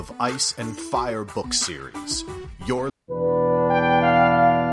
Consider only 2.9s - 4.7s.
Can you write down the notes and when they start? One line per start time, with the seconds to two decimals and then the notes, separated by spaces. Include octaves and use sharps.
3.09 E2 B2 B3 D4 B4
3.70 G5
4.01 F5
4.31 F5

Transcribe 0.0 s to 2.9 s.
of Ice and Fire book series, you're